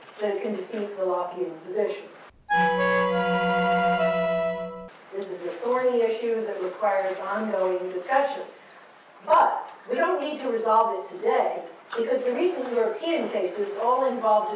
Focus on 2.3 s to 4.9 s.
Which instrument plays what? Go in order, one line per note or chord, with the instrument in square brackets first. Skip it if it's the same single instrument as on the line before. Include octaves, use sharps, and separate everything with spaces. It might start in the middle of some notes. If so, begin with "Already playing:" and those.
[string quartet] F#3 B4 [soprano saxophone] G#5
[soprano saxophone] C#5
F5
E5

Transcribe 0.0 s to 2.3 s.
that it can defeat the Lockean position.